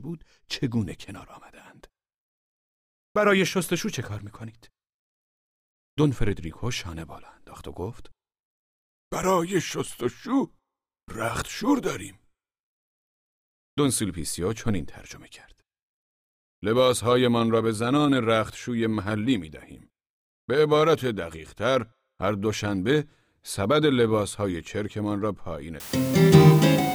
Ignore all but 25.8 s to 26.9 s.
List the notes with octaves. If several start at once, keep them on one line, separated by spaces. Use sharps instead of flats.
C3
E3 G3 D5
D3 D#3 G3 D#4 E4 G4
C#4 E4 F4 C5
F#5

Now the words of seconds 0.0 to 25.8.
بود چگونه کنار آمدند. برای شستشو چه کار می کنید؟ دون فردریکو شانه بالا انداخت و گفت برای شستشو رخت شور داریم. دون سولپیسیو چنین ترجمه کرد. لباسهایمان را به زنان رختشوی محلی می دهیم. به عبارت دقیقتر هر دوشنبه سبد لباسهای چرکمان را پایین